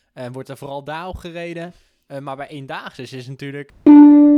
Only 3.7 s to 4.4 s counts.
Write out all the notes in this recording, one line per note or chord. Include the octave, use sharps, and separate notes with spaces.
D4